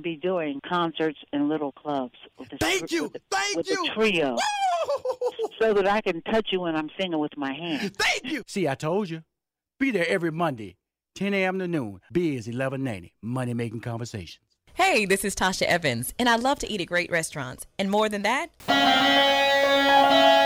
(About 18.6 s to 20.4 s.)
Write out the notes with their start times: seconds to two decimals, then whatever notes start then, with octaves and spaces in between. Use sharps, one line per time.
18.69 C#4 F5
18.85 C4 G5
18.93 F5
19.01 C#4
19.16 C#5
19.63 C#5
19.89 G#5
19.97 G5
20.03 F5
20.10 C#4 E5